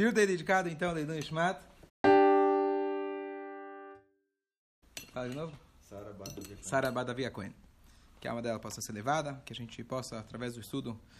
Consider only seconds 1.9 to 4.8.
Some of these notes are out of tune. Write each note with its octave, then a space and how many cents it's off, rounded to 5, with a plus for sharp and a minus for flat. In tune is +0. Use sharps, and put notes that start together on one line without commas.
D4 +0 G4 +0